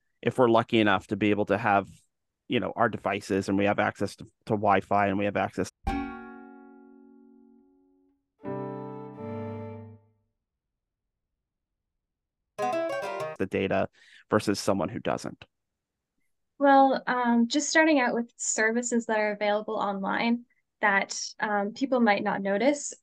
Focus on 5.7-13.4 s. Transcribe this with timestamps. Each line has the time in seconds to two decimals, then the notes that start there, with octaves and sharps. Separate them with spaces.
5.87 A#3 C#4 F#4 G5
8.43 C3 G3 D4 A4
9.16 G#2 A#3 A4 D5
12.58 G#3 B3
12.73 E4
12.89 C#5 G5
13.02 G3 F4 G4 A#4
13.20 D#3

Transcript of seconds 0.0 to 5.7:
if we're lucky enough to be able to have you know our devices and we have access to, to wi-fi and we have access